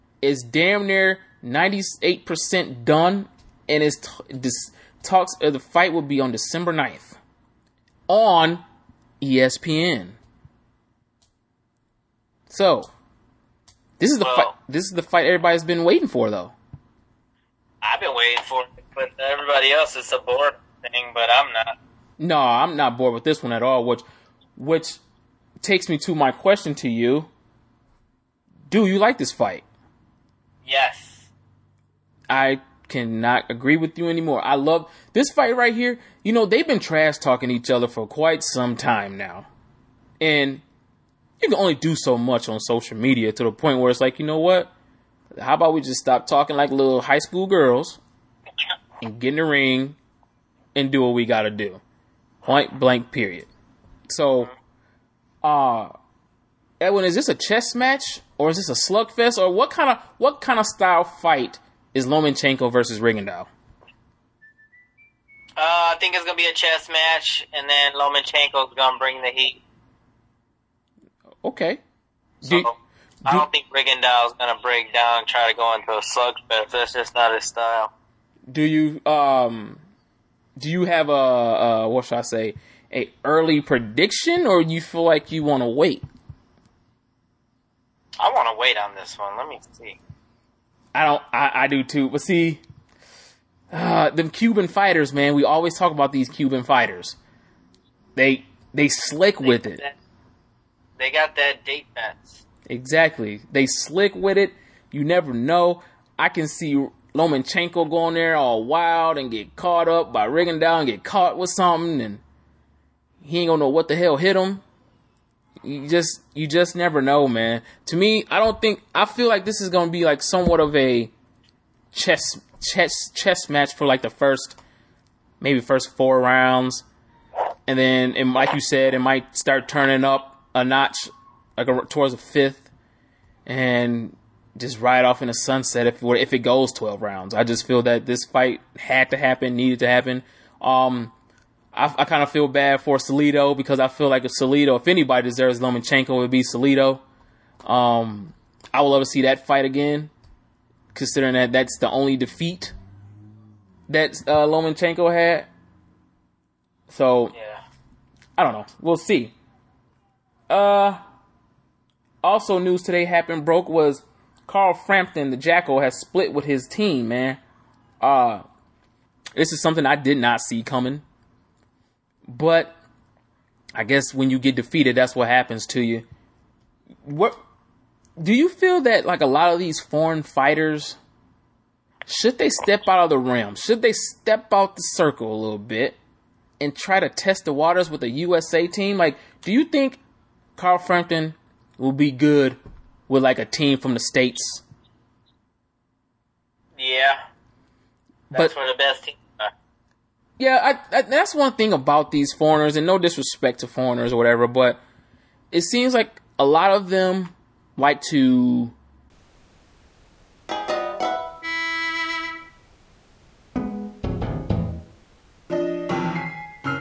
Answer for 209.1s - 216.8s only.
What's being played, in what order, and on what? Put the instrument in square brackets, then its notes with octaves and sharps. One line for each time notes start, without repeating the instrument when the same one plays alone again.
[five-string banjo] G4 G#4
G3 F4 D#5 F#5
B4 E5 F#5
[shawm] E4
[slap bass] G#3 A#3 B3
D1 F2 F#3
D1 A1 F2 D3
E2 A2 E3 G#3
[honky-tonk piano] F3 D4 D#5
B1 F2 D#3 E3
G#5 B6 C7
F#1 C#4 E6 F6 C7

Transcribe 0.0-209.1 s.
is damn near ninety eight percent done, and is t- this talks uh, the fight will be on December 9th on ESPN. So, this is the Well- fight. This is the fight everybody's been waiting for, though. I've been waiting for it, but everybody else is a bored thing, but I'm not. No, I'm not bored with this one at all. Which, which takes me to my question to you: Do you like this fight? Yes. I cannot agree with you anymore. I love this fight right here. You know, they've been trash talking each other for quite some time now. And you can only do so much on social media to the point where it's like, you know what? How about we just stop talking like little high school girls and get in the ring and do what we gotta do. Point blank period. So uh Edwin, is this a chess match or is this a slugfest or what kind of what kind of style fight is Lomachenko versus Rigondeaux? Uh, I think it's gonna be a chess match, and then Lomachenko's gonna bring the heat. Okay. So Do- I do- don't think Rigondeaux's gonna break down and try to go into a slugfest. That's just not his style. do you um do you have a uh what should I say a early prediction or you feel like you want to wait? I want to wait on this one. Let me see. I don't. I, I do too. But see, uh, them Cuban fighters, man. We always talk about these Cuban fighters. They they slick with it. They got that date defense. Exactly. They slick with it. You never know. I can see Lomachenko going there all wild and get caught up by Rigondeaux and get caught with something, and he ain't gonna know what the hell hit him. You just, you just never know, man. To me, I don't think I feel like this is gonna be like somewhat of a chess, chess, chess match for like the first, maybe first four rounds, and then, and like you said, it might start turning up a notch, like a, towards the fifth, and just ride off in the sunset if if it goes 12 rounds. I just feel that this fight had to happen, needed to happen. Um, I, I kind of feel bad for Salido because I feel like if Salido, if anybody deserves Lomachenko, it would be Salido. Um, I would love to see that fight again, considering that that's the only defeat that uh, Lomachenko had. So Yeah. I don't know. We'll see. Uh, also news today happened broke was Carl Frampton, the Jackal, has split with his team. Man, uh, this is something I did not see coming. But I guess when you get defeated, that's what happens to you. What do you feel that like a lot of these foreign fighters should they step out of the realm? Should they step out the circle a little bit? and try to test the waters with a USA team? Like, do you think Carl Frampton will be good with like a team from the states? Yeah. That's But where the best teams are. Yeah, I, I, that's one thing about these foreigners, and no disrespect to foreigners or whatever, but it seems like a lot of them like to